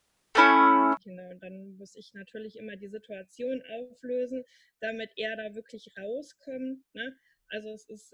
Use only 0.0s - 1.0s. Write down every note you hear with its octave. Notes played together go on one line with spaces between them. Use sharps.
A3 C#4 E4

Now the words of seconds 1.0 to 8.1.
Kinder. Und dann muss ich natürlich immer die Situation auflösen, damit er da wirklich rauskommt. Ne? Also es ist